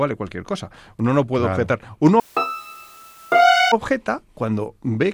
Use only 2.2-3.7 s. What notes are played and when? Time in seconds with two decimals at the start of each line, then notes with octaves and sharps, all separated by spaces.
2.37 E6
3.32 F5 F#5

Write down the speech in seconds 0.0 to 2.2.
vale cualquier cosa. Uno no puede objetar. Uno